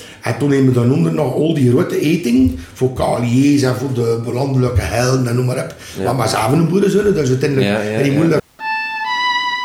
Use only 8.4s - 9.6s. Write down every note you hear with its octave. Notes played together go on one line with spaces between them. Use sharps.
A5
B5